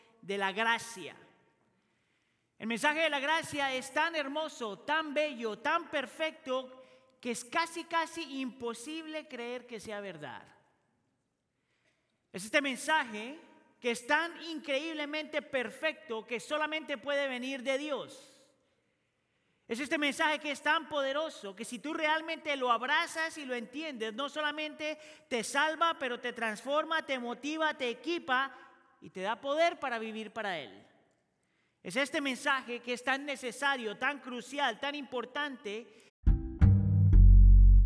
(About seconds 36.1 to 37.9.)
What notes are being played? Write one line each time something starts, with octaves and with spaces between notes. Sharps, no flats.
C4 E4
G2 D#3
F#1